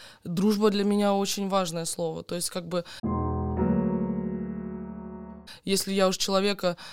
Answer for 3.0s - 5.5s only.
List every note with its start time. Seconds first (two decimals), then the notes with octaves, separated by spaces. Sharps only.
3.03 E1 G#3 D#4 C6
3.56 D2 F#3 G#3 A#3 B3